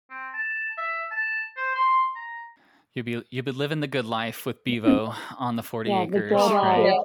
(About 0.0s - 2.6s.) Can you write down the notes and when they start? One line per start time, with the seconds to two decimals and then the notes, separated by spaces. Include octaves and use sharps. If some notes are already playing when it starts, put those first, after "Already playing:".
0.10 C4
0.34 A5
0.77 E5
1.11 A5
1.57 C5
1.75 C6
2.15 A#5